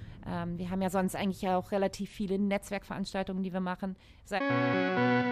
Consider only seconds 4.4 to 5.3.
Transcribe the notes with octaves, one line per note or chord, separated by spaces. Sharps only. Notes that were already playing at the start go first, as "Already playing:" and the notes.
Already playing: C#4
B2
F#3
B2 B3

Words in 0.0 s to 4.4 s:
Ähm, wir haben ja sonst eigentlich ja auch relativ viele Netzwerkveranstaltungen, die wir machen, sei